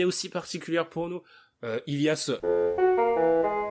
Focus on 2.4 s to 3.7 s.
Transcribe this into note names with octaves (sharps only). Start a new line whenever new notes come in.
F2
F#4
A#3
E3
G#3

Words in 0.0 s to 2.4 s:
aussi particulière pour nous euh, Ilias